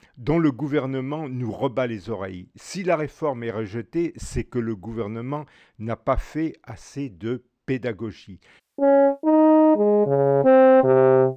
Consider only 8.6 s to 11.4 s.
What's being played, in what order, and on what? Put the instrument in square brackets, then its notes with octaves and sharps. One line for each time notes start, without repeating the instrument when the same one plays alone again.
[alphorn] C#4
D#4
G#3
C#3
C4
C3